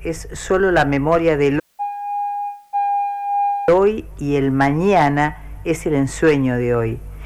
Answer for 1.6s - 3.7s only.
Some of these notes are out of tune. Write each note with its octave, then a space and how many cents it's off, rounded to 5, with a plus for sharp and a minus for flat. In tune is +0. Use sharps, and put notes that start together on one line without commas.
G#5 -30
G#5 -45